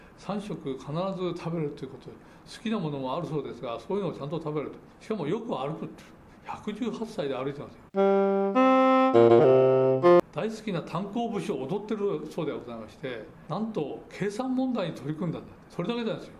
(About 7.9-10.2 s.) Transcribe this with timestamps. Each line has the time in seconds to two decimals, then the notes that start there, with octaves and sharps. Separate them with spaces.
7.97 G3
8.55 C4
9.14 A#2
9.30 A#2
9.40 D#3
9.44 C3
10.03 F3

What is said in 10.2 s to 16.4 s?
大好きな炭鉱節を踊ってるそうでございましてなんと計算問題に取り組んだんだそれだけなんですよ。